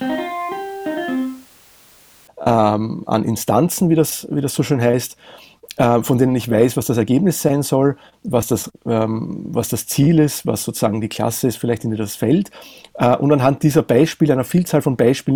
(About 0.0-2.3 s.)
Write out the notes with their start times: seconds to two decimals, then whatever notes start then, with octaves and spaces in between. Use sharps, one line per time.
0.01 C4
0.09 D#4
0.18 F4
0.52 G4
0.86 D#4
0.97 F4
1.08 C4